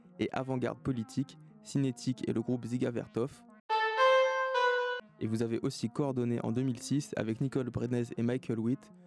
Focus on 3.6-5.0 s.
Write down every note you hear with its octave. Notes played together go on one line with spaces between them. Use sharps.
A4
C5
B4